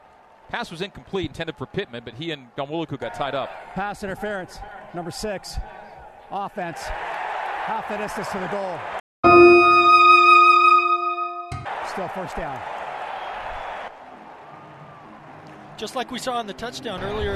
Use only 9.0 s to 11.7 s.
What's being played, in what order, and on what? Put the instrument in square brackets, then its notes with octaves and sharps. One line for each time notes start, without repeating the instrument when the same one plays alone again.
[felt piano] F4 [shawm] D#6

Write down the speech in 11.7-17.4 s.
Still first down. Just like we saw in the touchdown earlier.